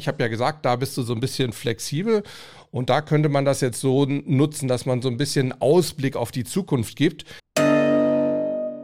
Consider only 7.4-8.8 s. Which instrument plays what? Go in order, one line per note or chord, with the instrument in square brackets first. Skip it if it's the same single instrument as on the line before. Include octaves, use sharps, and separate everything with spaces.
[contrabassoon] G1 [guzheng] D3 F5 [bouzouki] D#5